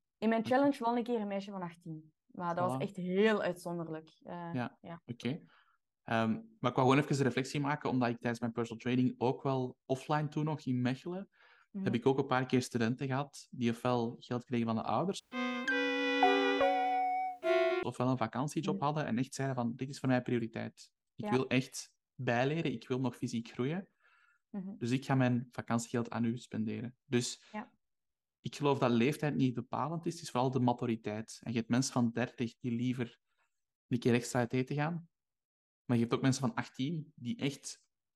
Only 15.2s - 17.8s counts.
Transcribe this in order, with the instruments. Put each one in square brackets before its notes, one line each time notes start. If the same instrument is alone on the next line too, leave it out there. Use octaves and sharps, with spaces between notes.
[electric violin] B3 C5
[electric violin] C#4 B4 [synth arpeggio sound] G6
[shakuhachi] G4 [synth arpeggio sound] F#5
[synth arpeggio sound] C#5 [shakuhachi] F#5
[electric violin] F4 F#4 [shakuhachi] E5